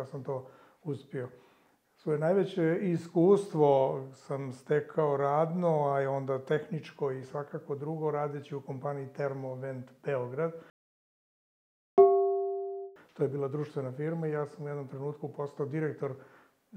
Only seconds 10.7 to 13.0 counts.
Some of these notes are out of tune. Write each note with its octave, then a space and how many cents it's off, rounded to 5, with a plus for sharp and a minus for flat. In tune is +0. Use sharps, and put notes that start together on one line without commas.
G4 +0 F5 +0